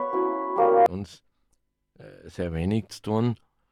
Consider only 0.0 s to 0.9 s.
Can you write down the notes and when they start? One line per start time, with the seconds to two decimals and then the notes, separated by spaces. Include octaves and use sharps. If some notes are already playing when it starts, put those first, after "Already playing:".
Already playing: B3 B4 C#5
0.13 F#3 C#4 E4
0.56 G3 A#3 C#4